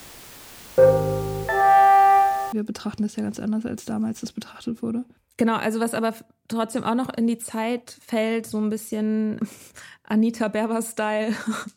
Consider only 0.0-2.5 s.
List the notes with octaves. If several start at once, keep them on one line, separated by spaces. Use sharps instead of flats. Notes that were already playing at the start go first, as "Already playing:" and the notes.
G#1 G4 A#4 C5
G4 E5 A5 A6